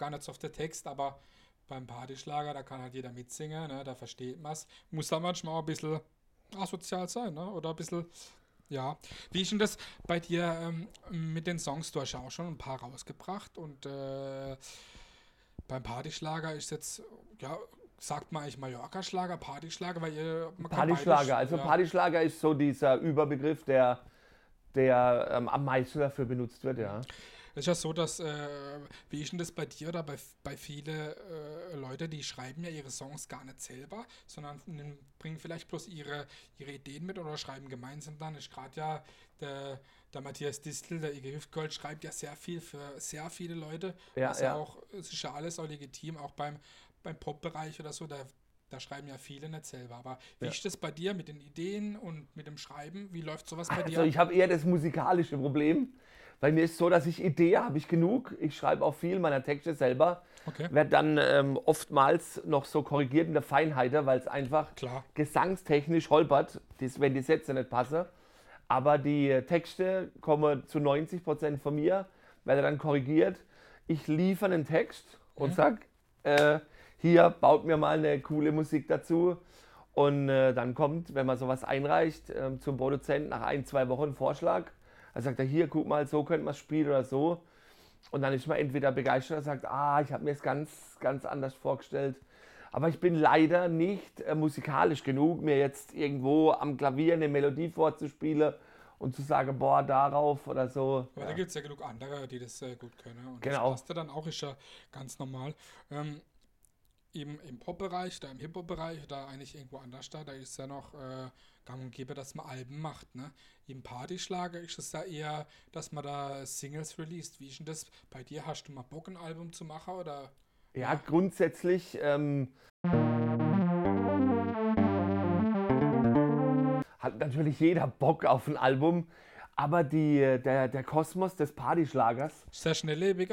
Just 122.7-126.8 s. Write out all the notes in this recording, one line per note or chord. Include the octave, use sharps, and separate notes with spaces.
F3
A#2 D#3
D#3
G3
F3
G2 G3
A#3
D4
C4
A#3
A3
G2 A3
G3
F3
G3
F3
A3
G3
C3 A3
D3
C3 A#3
A#2
D3 D4
A#3
C4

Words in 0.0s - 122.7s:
gar nicht so auf den Text, aber beim Partyschlager, da kann halt jeder mitsingen, ne? da versteht man es. Muss da manchmal auch ein bisschen asozial sein, ne? oder ein bisschen, ja. Wie ist denn das bei dir ähm, mit den Songs? Du hast ja auch schon ein paar rausgebracht und äh, beim Partyschlager ist jetzt, ja, sagt man eigentlich Mallorca-Schlager, Partyschlager, weil ihr... Partyschlager. Also ja. Partyschlager ist so dieser Überbegriff, der, der ähm, am meisten dafür benutzt wird, ja. Es ist ja so, dass, äh, wie ist denn das bei dir oder bei, bei vielen äh, Leute, die schreiben ja ihre Songs gar nicht selber, sondern bringen vielleicht bloß ihre, ihre Ideen mit oder schreiben gemeinsam dann. Ist gerade ja der, der Matthias Distel, der Ige Hüftgold, schreibt ja sehr viel für sehr viele Leute. Ja, was ja. auch, es ist ja alles auch legitim, auch beim, beim Pop-Bereich oder so, da, da schreiben ja viele nicht selber. Aber wie Ja. ist das bei dir mit den Ideen und mit dem Schreiben? Wie läuft sowas bei dir? Also ich habe eher das musikalische Problem. Bei mir ist so, dass ich Idee habe ich genug. Ich schreibe auch viel meiner Texte selber. Okay. Werde dann ähm, oftmals noch so korrigiert in der Feinheit, weil es einfach Klar. gesangstechnisch holpert, wenn die Sätze nicht passen. Aber die Texte kommen zu 90% von mir, werde dann korrigiert. Ich liefere einen Text und Mhm. sag, äh, hier baut mir mal eine coole Musik dazu. Und äh, dann kommt, wenn man sowas einreicht, ähm, zum Produzenten nach ein, zwei Wochen ein Vorschlag. Er sagt er, hier, guck mal, so könnte man es spielen oder so. Und dann ist man entweder begeistert oder sagt, ah, ich habe mir es ganz, ganz anders vorgestellt. Aber ich bin leider nicht äh, musikalisch genug, mir jetzt irgendwo am Klavier eine Melodie vorzuspielen und zu sagen, boah, darauf oder so. Aber da gibt es ja genug andere, die das äh, gut können. Und Genau. das passt ja dann auch, ist ja ganz normal. Ähm, im, Im Pop-Bereich, da im Hip-Hop-Bereich, da eigentlich irgendwo anders da, da ist ja noch äh, gang und gäbe, dass man Alben macht. Ne? Im Partyschlager ist es ja eher, dass man da Singles released. Wie ist denn das bei dir? Hast du mal Bock, ein Album zu machen? Oder? Ja, grundsätzlich ähm,